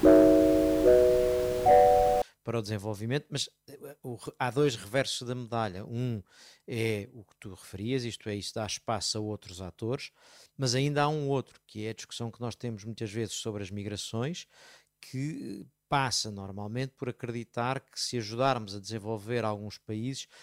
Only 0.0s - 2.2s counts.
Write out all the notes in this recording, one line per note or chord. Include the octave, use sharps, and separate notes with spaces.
D#4 F#4 A#4 C#5 E5
F#4 B4 D#5
B4 D5 F#5